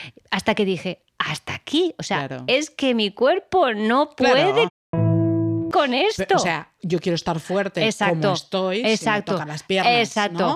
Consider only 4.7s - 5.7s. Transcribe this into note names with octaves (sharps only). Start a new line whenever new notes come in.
A2 E3 E4